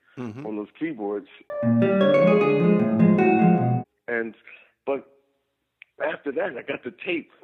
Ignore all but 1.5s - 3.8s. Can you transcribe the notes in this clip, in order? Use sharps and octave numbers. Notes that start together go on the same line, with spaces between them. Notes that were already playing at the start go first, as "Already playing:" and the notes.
Already playing: D5
A#2
G3
D3 C#5
C#5
F3 G#3
G#4
D3 G#4
F3 G#3
A2
F3 G#3
A2 F#4
F3 G#3
B2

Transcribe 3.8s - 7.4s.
and but after that, I got the tape.